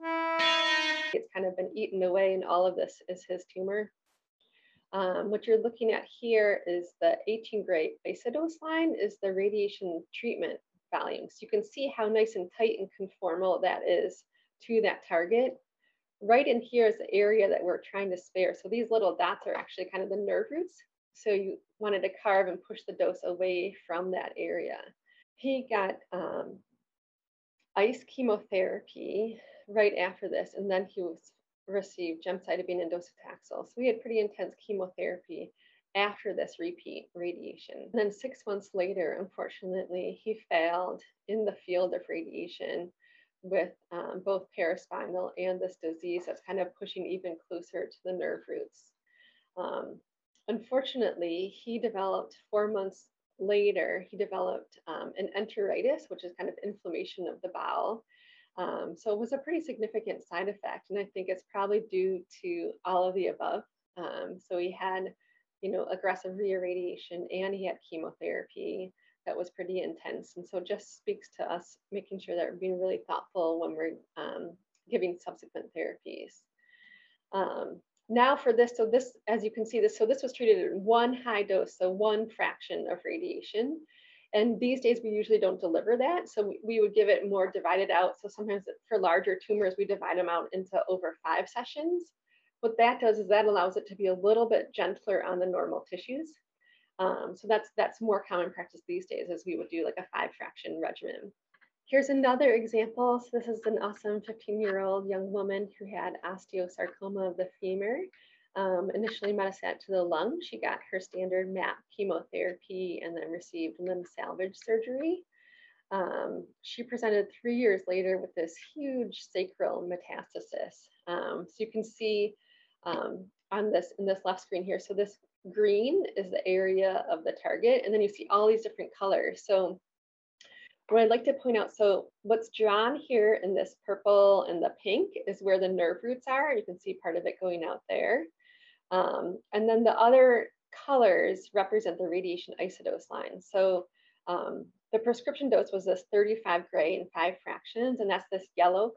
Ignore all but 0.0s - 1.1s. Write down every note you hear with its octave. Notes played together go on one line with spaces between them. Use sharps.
E4
D#4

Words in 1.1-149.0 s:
It's kind of been eaten away and all of this is his tumor. Um, what you're looking at here is the 18 gray isodose line is the radiation treatment volume. So you can see how nice and tight and conformal that is to that target. Right in here is the area that we're trying to spare. So these little dots are actually kind of the nerve roots so you wanted to carve and push the dose away from that area. He got um, ICE chemotherapy right after this, and then he was received gemcitabine and docetaxel. So we had pretty intense chemotherapy after this repeat radiation. And then six months later, unfortunately, he failed in the field of radiation with um, both paraspinal and this disease that's kind of pushing even closer to the nerve roots. Um, unfortunately, he developed four months later, he developed um, an enteritis, which is kind of inflammation of the bowel. Um, so it was a pretty significant side effect. And I think it's probably due to all of the above. Um, so he had, you know, aggressive reirradiation and he had chemotherapy that was pretty intense. And so just speaks to us making sure that we're being really thoughtful when we're um, giving subsequent therapies. Um, now for this, so this, as you can see this, so this was treated at one high dose, so one fraction of radiation. And these days we usually don't deliver that. So we, we would give it more divided out. So sometimes for larger tumors, we divide them out into over five sessions. What that does is that allows it to be a little bit gentler on the normal tissues. Um, so that's that's more common practice these days as we would do like a five fraction regimen. Here's another example. So this is an awesome 15 year old young woman who had osteosarcoma of the femur. Um, initially metastatic to the lung. She got her standard MAP chemotherapy and then received limb salvage surgery. Um, she presented three years later with this huge sacral metastasis. Um, so you can see um, on this in this left screen here. So this green is the area of the target, and then you see all these different colors. So what I'd like to point out, so what's drawn here in this purple and the pink is where the nerve roots are. You can see part of it going out there. Um, and then the other colors represent the radiation isodose line. So um, the prescription dose was this 35 gray and five fractions, and that's this yellow